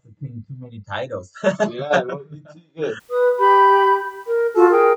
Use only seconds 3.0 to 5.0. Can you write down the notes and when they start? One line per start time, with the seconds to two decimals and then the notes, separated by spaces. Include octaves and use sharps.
3.11 B4 D#6
3.39 G4 B5 G6
4.27 A#4
4.55 F4 F#4 A4 A5
4.71 G#4 A#4 G5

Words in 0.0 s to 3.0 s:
the thing. Too many titles. yeah, you're too good.